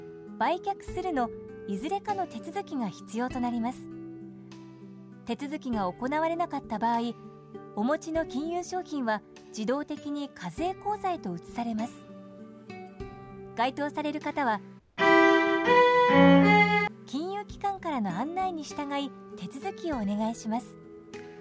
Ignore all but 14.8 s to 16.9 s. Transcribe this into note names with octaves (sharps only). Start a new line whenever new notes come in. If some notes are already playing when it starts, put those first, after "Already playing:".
E4 G4
B4
F2 C#4
G#4